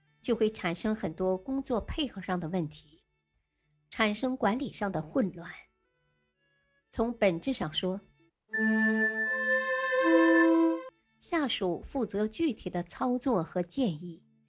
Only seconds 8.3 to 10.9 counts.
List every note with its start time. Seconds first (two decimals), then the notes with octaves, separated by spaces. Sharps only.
8.53 A3 A6
9.29 C5
10.03 E4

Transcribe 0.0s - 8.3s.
就会产生很多工作配合上的问题，产生管理上的混乱。从本质上说，